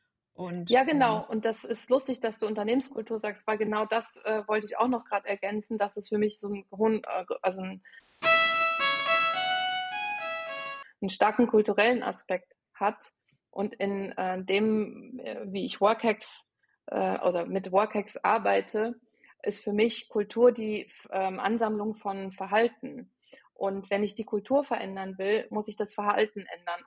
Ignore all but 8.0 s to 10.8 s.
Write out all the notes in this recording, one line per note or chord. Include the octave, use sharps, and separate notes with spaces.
E5
C#5
E5
F#5
G#5
E5
C#5